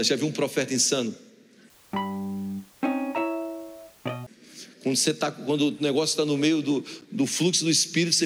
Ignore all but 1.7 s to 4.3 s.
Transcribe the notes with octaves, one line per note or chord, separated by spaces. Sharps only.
G2 B5
C4 C#4 D#4
E4 C#5 E5 A#5
B2 D5 D#5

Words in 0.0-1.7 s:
Já viu um profeta insano?